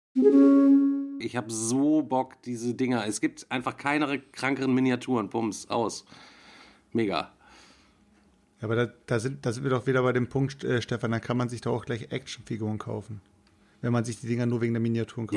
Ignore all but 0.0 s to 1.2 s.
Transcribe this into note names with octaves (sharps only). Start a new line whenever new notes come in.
C4
G#4
C#4